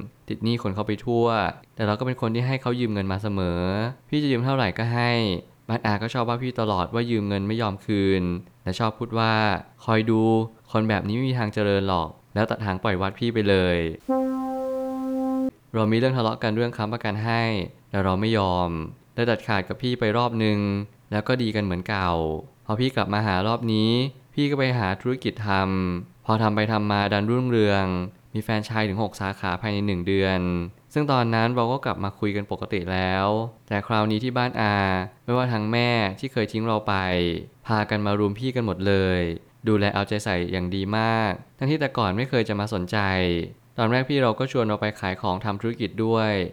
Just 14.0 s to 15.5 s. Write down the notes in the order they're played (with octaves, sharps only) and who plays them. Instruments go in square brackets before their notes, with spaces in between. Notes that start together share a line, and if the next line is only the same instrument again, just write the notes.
[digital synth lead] C4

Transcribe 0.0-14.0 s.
ติดหนี้คนเขาไปทั่วแต่เราก็เป็นคนที่ให้เขายืมเงินมาเสมอพี่จะยืมเท่าไหร่ก็ให้บ้านอาก็ชอบว่าพี่ตลอดว่ายืมเงินไม่ยอมคืนและชอบพูดว่าคอยดูคนแบบนี้ไม่มีทางเจริญหรอก แล้วตัดทางปล่อยวัดพี่ไปเลย